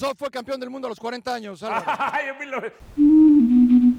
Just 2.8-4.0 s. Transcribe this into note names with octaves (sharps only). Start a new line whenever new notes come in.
D4
D#4
D4
A#3
B3
B3
B3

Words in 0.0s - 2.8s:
fue campeón del mundo a los 40 años. Álvaro. Ay, en, mil nove-